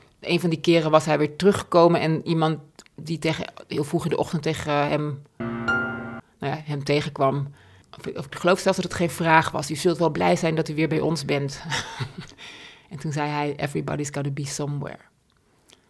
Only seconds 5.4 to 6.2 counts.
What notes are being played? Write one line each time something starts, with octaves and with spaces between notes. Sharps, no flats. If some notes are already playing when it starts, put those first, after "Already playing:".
Already playing: C2 A#2 F3
F6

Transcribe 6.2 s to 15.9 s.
nou ja, hem tegenkwam. Of, ik geloof zelfs dat het geen vraag was. U zult wel blij zijn dat u weer bij ons bent. en toen zei hij, everybody's gotta be somewhere.